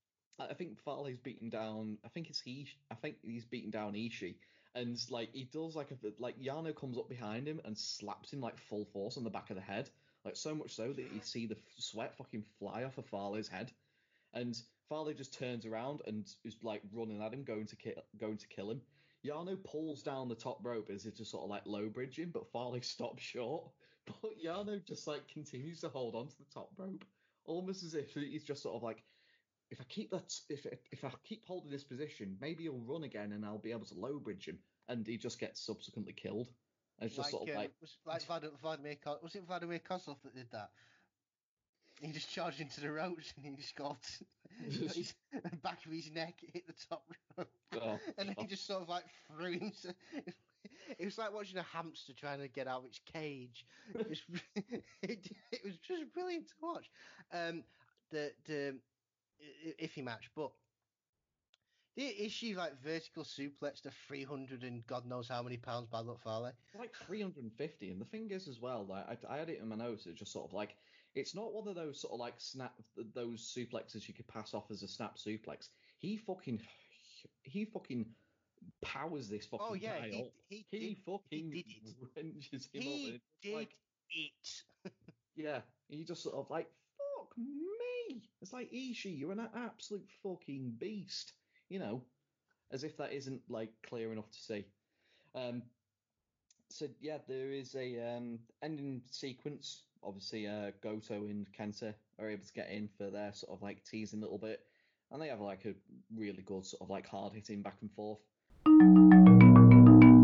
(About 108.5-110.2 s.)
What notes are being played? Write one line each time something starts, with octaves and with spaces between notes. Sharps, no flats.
D#4
F#3
D#4
F#3
A#2
B3
A#2
B3
D#4
B3